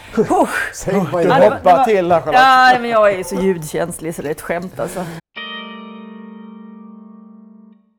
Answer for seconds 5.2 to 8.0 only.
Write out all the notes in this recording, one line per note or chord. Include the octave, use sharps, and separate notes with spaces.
G3 A3 A#4 D5 D#5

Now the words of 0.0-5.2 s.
Usch. Säg vad Du hoppar till här Charlotte. Ja, men jag är så ljudkänslig så det är ett skämt alltså.